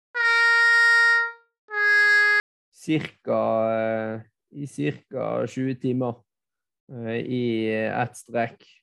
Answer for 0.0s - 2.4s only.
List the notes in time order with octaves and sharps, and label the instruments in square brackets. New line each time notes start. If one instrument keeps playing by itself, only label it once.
[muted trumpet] A#4
G#4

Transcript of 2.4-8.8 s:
cirka, Uh, i ca. 20 timer uh, i ett strekk